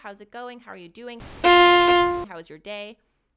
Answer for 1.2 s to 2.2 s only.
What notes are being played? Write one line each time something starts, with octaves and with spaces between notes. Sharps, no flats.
F4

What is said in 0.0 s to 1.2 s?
How's it going? How are you doing?